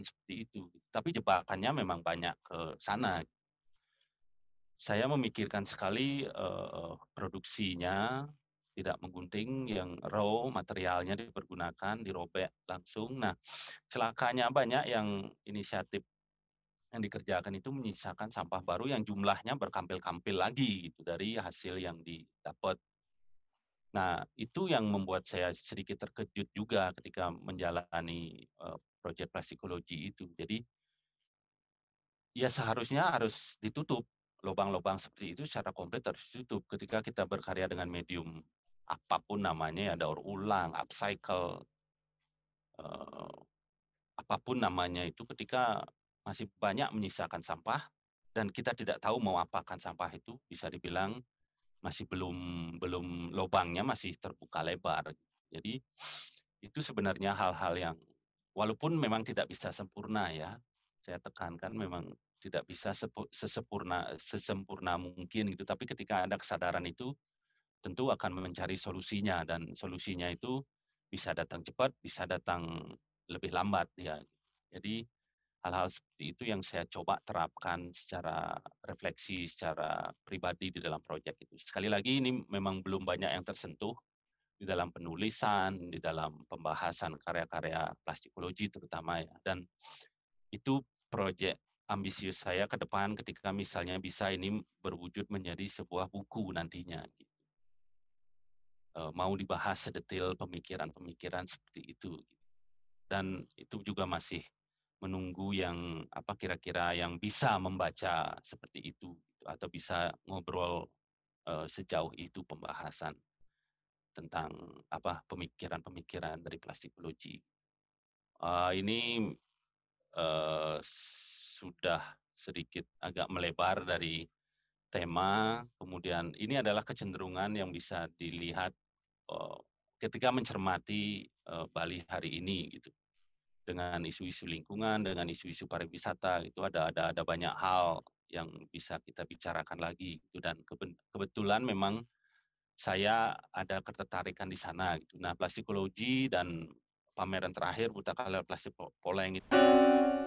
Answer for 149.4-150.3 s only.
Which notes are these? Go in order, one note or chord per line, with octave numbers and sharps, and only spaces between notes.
C4 C#4 F#4 D5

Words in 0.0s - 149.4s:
seperti itu tapi jebakannya memang banyak ke sana saya memikirkan sekali uh, produksinya tidak menggunting yang raw materialnya dipergunakan dirobek langsung. Nah, celakanya banyak yang inisiatif yang dikerjakan itu menyisakan sampah baru yang jumlahnya berkampil-kampil lagi gitu dari hasil yang didapat. Nah, itu yang membuat saya sedikit terkejut juga ketika menjalani uh, proyek plastikologi itu. Jadi ya seharusnya harus ditutup lubang-lubang seperti itu secara komplit harus ditutup. Ketika kita berkarya dengan medium apa pun namanya, ya, daur ulang, upcycle, uh, apa pun namanya itu, ketika masih banyak menyisakan sampah dan kita tidak tahu mau apakan sampah itu, bisa dibilang masih belum belum lubangnya masih terbuka lebar. Jadi itu sebenarnya hal-hal yang walaupun memang tidak bisa sempurna ya, saya tekankan memang tidak bisa sesempurna sesempurna mungkin gitu. Tapi ketika ada kesadaran itu tentu akan mencari solusinya. Dan solusinya itu bisa datang cepat bisa datang lebih lambat ya. Jadi hal-hal seperti itu yang saya coba terapkan secara refleksi secara pribadi di dalam proyek itu. Sekali lagi ini memang belum banyak yang tersentuh di dalam penulisan di dalam pembahasan karya-karya plastikologi terutama ya. Dan itu proyek ambisius saya ke depan ketika misalnya bisa ini berwujud menjadi sebuah buku nantinya. Gitu. Mau dibahas sedetail pemikiran-pemikiran seperti itu. Gitu. Dan itu juga masih menunggu yang apa kira-kira yang bisa membaca seperti itu gitu, atau bisa ngobrol sejauh itu pembahasan tentang apa pemikiran-pemikiran dari plastikologi. Uh, ini uh, sudah sedikit agak melebar dari tema, kemudian ini adalah kecenderungan yang bisa dilihat uh, ketika mencermati uh, Bali hari ini gitu. dengan isu-isu lingkungan, dengan isu-isu pariwisata itu ada ada ada banyak hal yang bisa kita bicarakan lagi gitu dan kebetulan memang saya ada ketertarikan di sana gitu. Nah, plastikologi dan pameran terakhir Buta Kaler Plastik Poleng